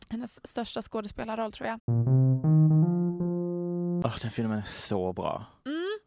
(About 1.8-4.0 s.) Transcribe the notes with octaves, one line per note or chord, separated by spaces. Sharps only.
A#2
C3
D#3
D#3
F3
F3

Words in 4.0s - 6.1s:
Åh, den filmen är så bra.